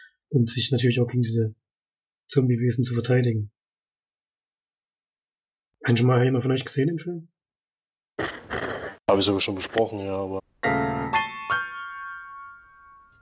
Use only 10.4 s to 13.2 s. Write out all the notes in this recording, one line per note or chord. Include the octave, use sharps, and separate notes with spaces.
D#1 C#3 A3 F5 A#6 B6
A5 C#6 A6 C7 D#7 G7
C#6 F6 G6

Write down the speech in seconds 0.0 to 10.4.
und sich natürlich auch gegen diese Zombiewesen zu verteidigen. Haben schon mal jemand von euch gesehen den Film? Habe ich sogar schon besprochen, ja, aber.